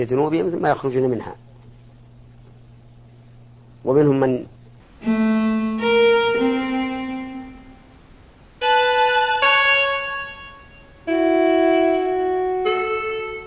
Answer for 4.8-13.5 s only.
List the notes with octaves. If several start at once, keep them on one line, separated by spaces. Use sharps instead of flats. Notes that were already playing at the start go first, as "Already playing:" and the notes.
A3
A#4
C4
B4 A5 F#6
C#5
E4 F#4
A4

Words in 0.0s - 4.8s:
ذنوبهم ثم يخرجون منها. ومنهم من